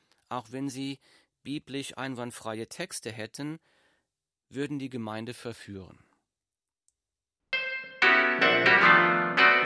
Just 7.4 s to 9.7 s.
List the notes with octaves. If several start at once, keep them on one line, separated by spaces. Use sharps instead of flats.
C5
B3 C#4 E4 F#4 G4 A4
A#1 C4 D4 E5 F#5
G3 A#3 F#4 G4
D#3 F3 A3 B3 D4 F4
A3 B3 C4 F#4 B4 D5